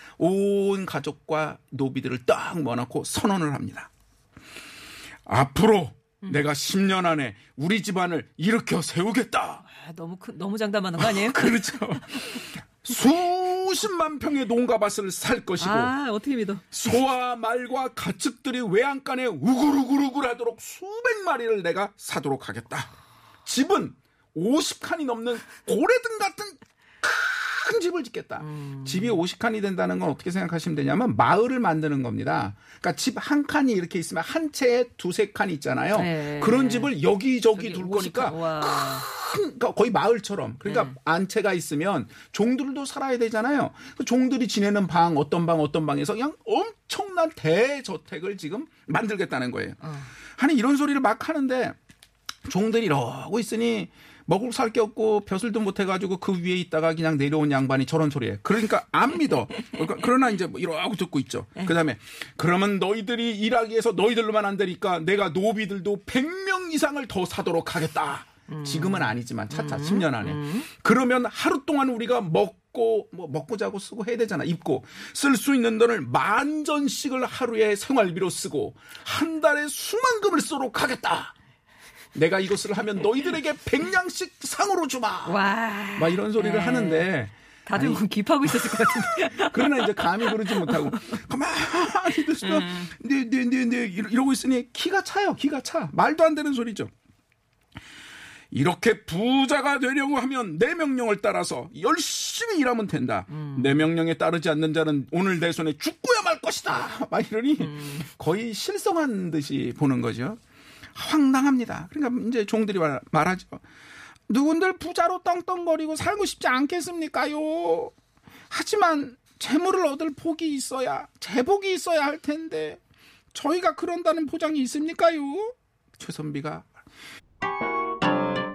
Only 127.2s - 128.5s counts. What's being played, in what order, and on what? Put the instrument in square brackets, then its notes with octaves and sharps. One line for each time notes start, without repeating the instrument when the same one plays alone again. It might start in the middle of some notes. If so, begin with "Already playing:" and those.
[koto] G4 [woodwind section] G#5 B5 C#6
[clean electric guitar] A#3 E4 F#4
[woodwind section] F2 F#3 [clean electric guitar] C3 F4 [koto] G3 D4 C#5
[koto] D5